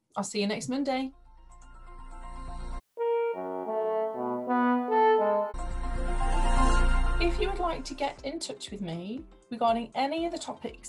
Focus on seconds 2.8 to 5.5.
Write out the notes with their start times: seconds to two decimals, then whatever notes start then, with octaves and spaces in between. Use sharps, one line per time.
2.98 A#4
3.34 F#2
3.66 A3
4.15 B2
4.48 B3
4.89 A4
5.20 G#3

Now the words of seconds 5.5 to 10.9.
If you would like to get in touch with me regarding any of the topics